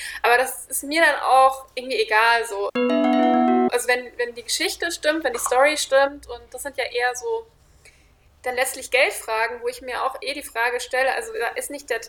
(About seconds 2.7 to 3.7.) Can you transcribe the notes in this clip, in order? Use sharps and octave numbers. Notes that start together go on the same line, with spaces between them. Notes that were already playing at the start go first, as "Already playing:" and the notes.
B3 B4
D4 E5
B3 F#5
E5
E4 F#5
B3
F#4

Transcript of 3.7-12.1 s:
Also wenn, wenn die Geschichte stimmt, wenn die Story stimmt und das sind ja eher so dann letztlich Geldfragen, wo ich mir auch eh die Frage stelle, also ist nicht der